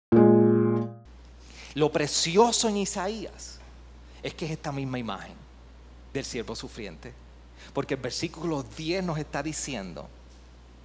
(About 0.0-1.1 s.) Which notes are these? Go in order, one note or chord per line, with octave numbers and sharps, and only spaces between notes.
A#2 G#3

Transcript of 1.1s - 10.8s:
Lo precioso en Isaías es que es esta misma imagen del siervo sufriente. Porque el versículo 10 nos está diciendo